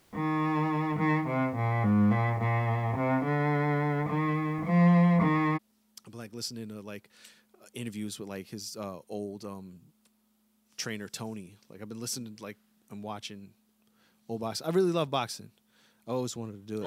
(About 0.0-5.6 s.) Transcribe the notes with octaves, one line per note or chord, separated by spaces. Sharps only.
D#3
D#3
C3
A#2
G#2
A#2
A#2
C3
D3
D#3
F3
D#3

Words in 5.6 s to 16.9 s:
I've been like listening to like uh, interviews with like his uh, old um, trainer Tony. Like I've been listening to like I'm watching old boxing. I really love boxing. I always wanted to do it.